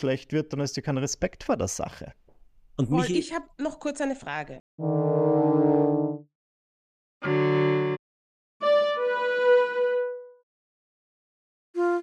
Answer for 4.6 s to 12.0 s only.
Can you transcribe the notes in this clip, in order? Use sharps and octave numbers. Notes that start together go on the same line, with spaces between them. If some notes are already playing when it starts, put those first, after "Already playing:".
D3 D#3
D3 F#3
D5
B4
F4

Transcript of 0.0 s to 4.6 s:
schlecht wird, dann hast du keinen Respekt vor der Sache. Und Michi, ich habe noch kurz eine Frage.